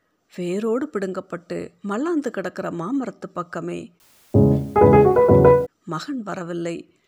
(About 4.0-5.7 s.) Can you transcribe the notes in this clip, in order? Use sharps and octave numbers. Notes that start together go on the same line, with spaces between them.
E2 C#3 G#3
G#4
E2 C#3 G#3 B4
G#4
F#4
B4
E2 C#3 F#3 B4
B4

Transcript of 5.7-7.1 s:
மகன் வரவில்லை.